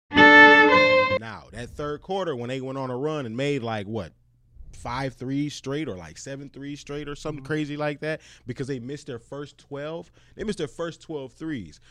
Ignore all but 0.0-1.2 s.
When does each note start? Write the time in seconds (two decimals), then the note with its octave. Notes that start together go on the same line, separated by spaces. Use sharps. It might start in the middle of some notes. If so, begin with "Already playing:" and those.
0.13 D4 A4
0.72 C5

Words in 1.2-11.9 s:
Now that third quarter, when they went on a run and made like what five threes straight or like seven threes straight or something mm-hmm. crazy like that because they missed their first 12 they missed their first 12 threes